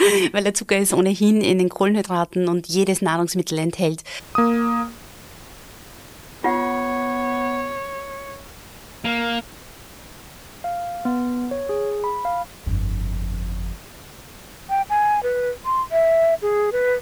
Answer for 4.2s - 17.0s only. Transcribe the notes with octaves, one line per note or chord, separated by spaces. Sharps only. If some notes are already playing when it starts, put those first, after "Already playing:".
A#3 D#6
B3 F4 C#5 F#5
A#3
F5
B3
C#5
G#4
B5
F5
G1 F2
G5
G#5
B4
C6
E5
G#4
B4